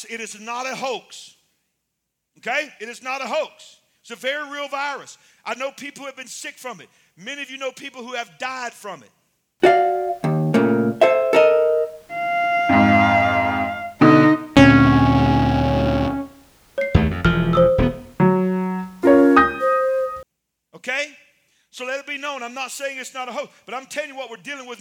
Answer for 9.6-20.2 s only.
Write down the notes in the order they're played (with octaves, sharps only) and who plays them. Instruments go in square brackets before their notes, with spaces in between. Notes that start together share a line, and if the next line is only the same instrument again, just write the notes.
[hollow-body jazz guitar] F#4 D5 F5
D#2
A#2 C#3 A3 A#3
A4 C5 E5
A4 A#4 D#5
[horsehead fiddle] F5
[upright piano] F2 G#2
[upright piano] B2 D3 [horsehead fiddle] D#4 D#5
[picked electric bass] D2 A#2 C4 [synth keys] C#4
[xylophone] C#5 C7
[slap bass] D#2 A3
F2
[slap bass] E1 E3 F3 [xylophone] F6
[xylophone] C5 D#6 E6
[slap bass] D#1 A#3 B3
[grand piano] F#3
[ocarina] C#4 [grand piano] F4 A#4 C#5
[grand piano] D#6 G6 A#6
[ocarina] C5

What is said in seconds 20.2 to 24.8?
Okay? So let it be known. I'm not saying it's not a hoax, but I'm telling you what we're dealing with